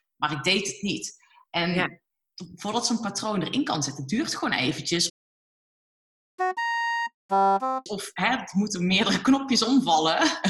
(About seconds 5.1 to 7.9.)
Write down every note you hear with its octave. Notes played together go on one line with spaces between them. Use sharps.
F#4
A#5
G3
C4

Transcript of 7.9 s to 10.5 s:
Of hè, het moeten meerdere knopjes omvallen.